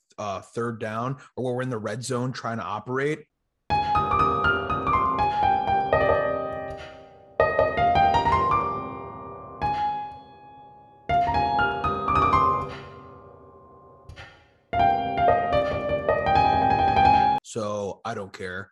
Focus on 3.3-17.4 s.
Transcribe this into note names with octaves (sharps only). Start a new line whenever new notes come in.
G#5
D#6
D6
D#6
F6
D#6
D6
C6
G#5
G5
G5
D#5
D5
D#5
D#5
D#5
F5
G5
A#5
A#5
C6
D6
G#5
F5
A#5
G#5
F6
D#6
D6
D#6
D6
C6
F5
G5
F5
D#5
D5
D5
D5
D#5
G5
G#5
G5
G#5
G5
G#5
G5
G#5
G5
G#5
G5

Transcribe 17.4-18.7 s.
So I don't care.